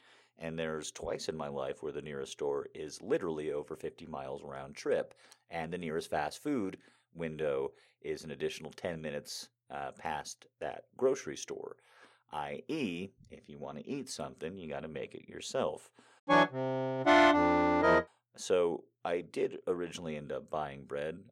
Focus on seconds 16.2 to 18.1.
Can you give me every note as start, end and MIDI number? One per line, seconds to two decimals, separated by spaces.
16.30 16.43 52
16.30 16.43 54
16.30 16.43 62
16.30 16.43 73
16.30 16.43 80
16.30 16.43 85
16.51 17.02 48
17.06 17.31 62
17.06 17.31 65
17.06 17.31 74
17.06 17.31 76
17.06 17.31 78
17.06 17.31 84
17.33 17.81 41
17.33 17.81 62
17.82 17.98 40
17.82 17.98 53
17.82 17.98 64
17.82 17.98 70
17.82 17.98 75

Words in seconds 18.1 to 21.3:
So I did originally end up buying bread.